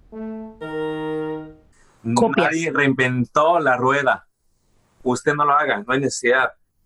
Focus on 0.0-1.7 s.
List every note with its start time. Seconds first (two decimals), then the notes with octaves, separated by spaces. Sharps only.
0.12 A3
0.62 D#3 A#4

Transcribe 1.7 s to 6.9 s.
Nadie reinventó la rueda. Usted no lo haga, no hay necesidad.